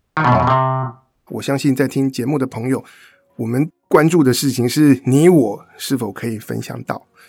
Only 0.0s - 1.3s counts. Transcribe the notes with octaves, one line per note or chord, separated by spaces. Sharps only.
D#3
B2
F#2
B2
C3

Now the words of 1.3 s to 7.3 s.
我相信在听节目的朋友，我们关注的事情是你我是否可以分享到。